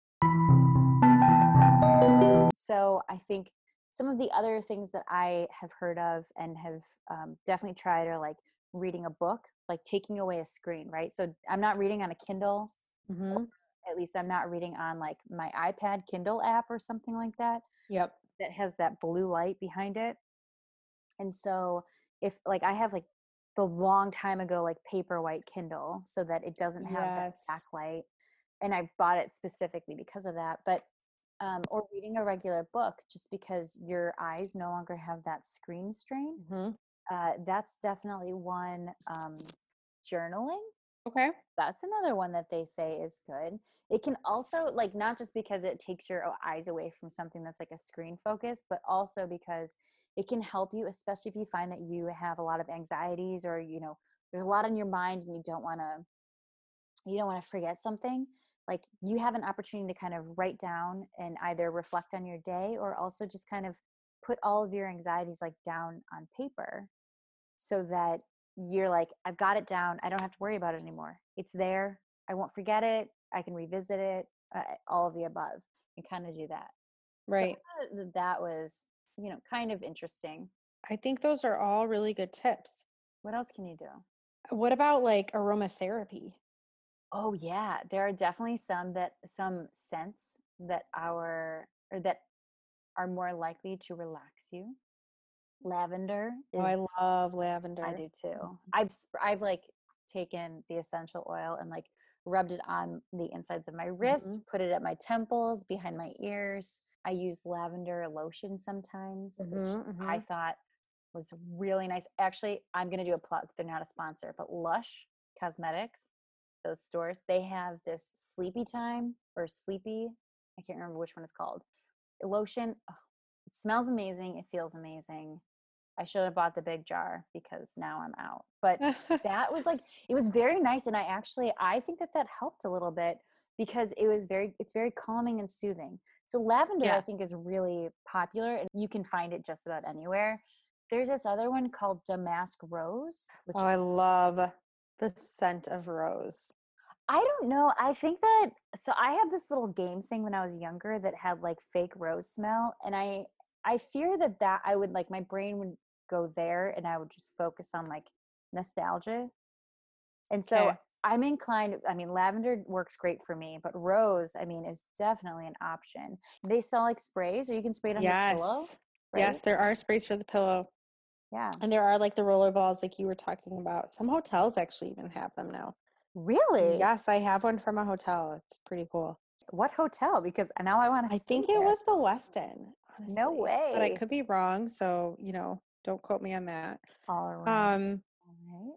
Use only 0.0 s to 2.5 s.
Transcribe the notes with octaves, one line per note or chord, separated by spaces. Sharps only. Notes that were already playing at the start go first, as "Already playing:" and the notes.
E3 B5
C3
C3
B3 A5
G5
E3
G5
C3
G5
C3 D#5
B4
B3
G4
E3